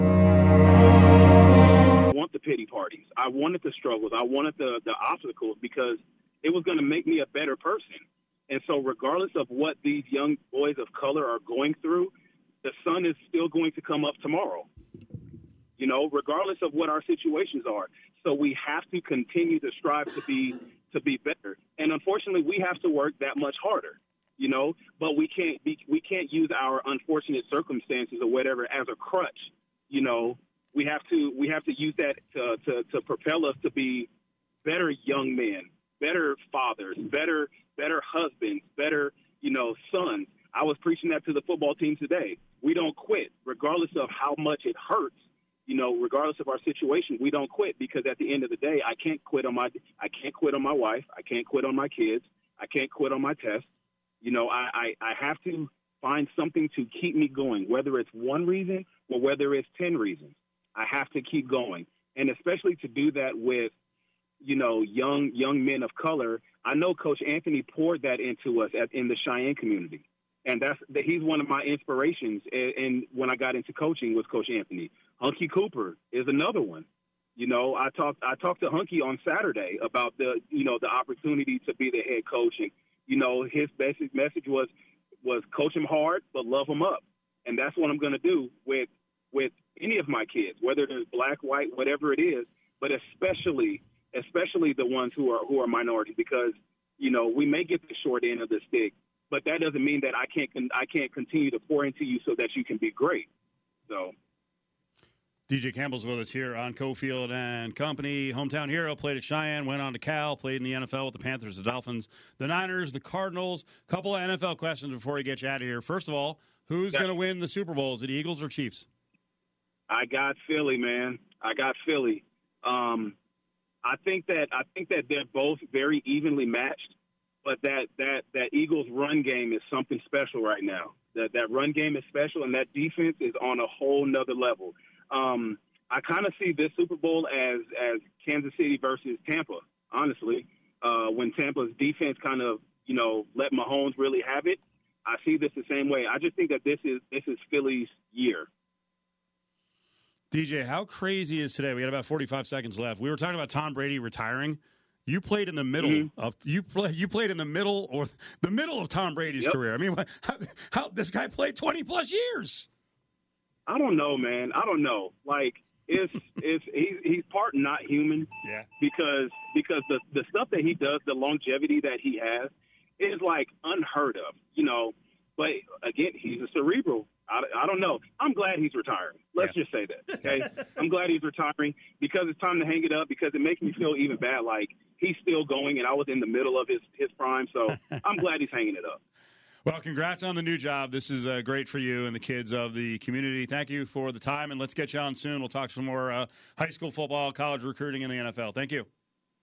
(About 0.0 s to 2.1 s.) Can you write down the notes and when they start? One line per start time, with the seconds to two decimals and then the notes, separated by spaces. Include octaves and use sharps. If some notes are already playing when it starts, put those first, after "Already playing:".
Already playing: F#2 D#3
0.64 A#3
1.47 C4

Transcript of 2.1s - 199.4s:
want the pity parties. I wanted the struggles. I wanted the the obstacles because it was going to make me a better person. And so, regardless of what these young boys of color are going through, the sun is still going to come up tomorrow. You know, regardless of what our situations are. So we have to continue to strive to be to be better. And unfortunately, we have to work that much harder. You know, but we can't be, we can't use our unfortunate circumstances or whatever as a crutch. You know, we have to we have to use that to to, to propel us to be better young men, better fathers, better better husbands, better, you know, sons. I was preaching that to the football team today. We don't quit, regardless of how much it hurts. You know, regardless of our situation, we don't quit because at the end of the day, I can't quit on my I can't quit on my wife. I can't quit on my kids. I can't quit on my test. You know, I, I, I have to find something to keep me going, whether it's one reason or whether it's 10 reasons. I have to keep going. And especially to do that with, you know, young young men of color. I know Coach Anthony poured that into us at, in the Cheyenne community. And that's that he's one of my inspirations. And, and when I got into coaching was Coach Anthony. Hunkie Cooper is another one. You know, I talked I talked to Hunkie on Saturday about the you know the opportunity to be the head coach, and you know his basic message was was coach him hard but love him up, and that's what I'm going to do with with any of my kids, whether they're black, white, whatever it is, but especially especially the ones who are who are minority, because you know we may get the short end of the stick, but that doesn't mean that I can't I can't continue to pour into you so that you can be great. So. DJ Campbell's with us here on Cofield and Company. Hometown hero, played at Cheyenne, went on to Cal, played in the NFL with the Panthers, the Dolphins, the Niners, the Cardinals. Couple of NFL questions before we get you out of here. First of all, who's going to win the Super Bowl? Is it Eagles or Chiefs? I got Philly, man. I got Philly. Um, I think that I think that they're both very evenly matched, but that that that Eagles run game is something special right now. That that run game is special, and that defense is on a whole nother level. Um, I kind of see this Super Bowl as as Kansas City versus Tampa. Honestly, uh, when Tampa's defense kind of you know let Mahomes really have it, I see this the same way. I just think that this is this is Philly's year. DJ, how crazy is today? We got about 45 seconds left. We were talking about Tom Brady retiring. You played in the middle mm-hmm. of you play you played in the middle or the middle of Tom Brady's yep. career. I mean, how, how this guy played 20 plus years? I don't know, man. I don't know. Like it's it's he's he's part not human. Yeah. Because because the the stuff that he does, the longevity that he has, is like unheard of. You know. But again, he's a cerebral I, I don't know. I'm glad he's retiring. Let's yeah. just say that. Okay, I'm glad he's retiring because it's time to hang it up. Because it makes me feel even bad. Like he's still going, and I was in the middle of his his prime. So I'm glad he's hanging it up. Well, congrats on the new job. This is uh, great for you and the kids of the community. Thank you for the time, and let's get you on soon. We'll talk some more uh, high school football, college recruiting in the NFL. Thank you.